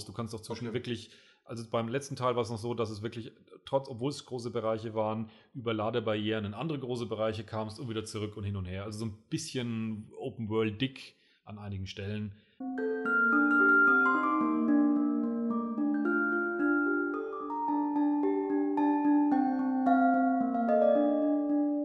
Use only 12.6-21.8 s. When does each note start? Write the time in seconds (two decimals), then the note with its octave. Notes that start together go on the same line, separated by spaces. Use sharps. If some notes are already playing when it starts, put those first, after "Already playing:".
Already playing: C4
12.78 A4 G6
13.05 A#3 F6
13.33 D4 D#6
13.51 F6
13.60 G4
13.69 F6
13.88 C4 D#6
14.06 C6
14.15 D#4
14.23 D6
14.41 A#3
14.68 D4
14.96 A#3
15.24 A#3
15.50 A3 D6
15.78 D4
15.94 G6
16.05 F4 F6
16.32 F4
16.59 D4 F6
16.86 G4
17.14 A4 D#6
17.33 D6
17.41 D4
17.50 A#5
17.68 D4 A5
17.96 D4 A5
18.23 G4
18.50 D4
18.77 D4 A5
19.05 D4
19.32 C4 G5
19.59 C4
19.86 C4 F5
20.14 C4
20.41 A#3
20.55 F5
20.68 A4 D#5
20.82 D5
20.95 D4
21.22 D4
21.49 D4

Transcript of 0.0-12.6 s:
Du kannst auch zwischen Okay. wirklich, also beim letzten Teil war es noch so, dass es wirklich, trotz, obwohl es große Bereiche waren, über Ladebarrieren in andere große Bereiche kamst und wieder zurück und hin und her. Also so ein bisschen Open World dick an einigen Stellen,